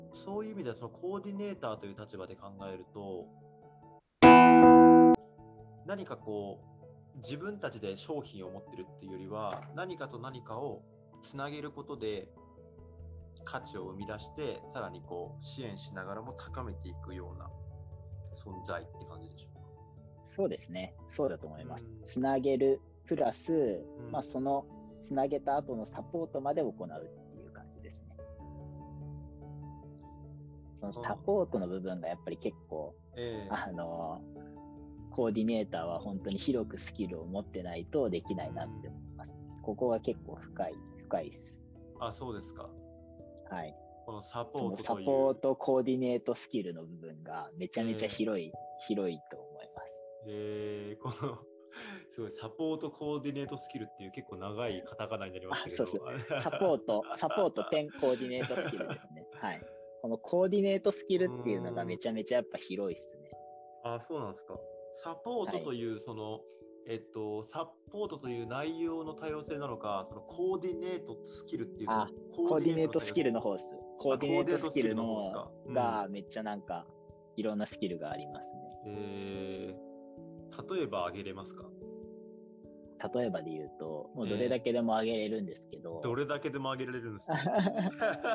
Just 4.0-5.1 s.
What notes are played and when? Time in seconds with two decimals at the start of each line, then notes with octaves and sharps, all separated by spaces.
4.22 E3 B3
4.62 B3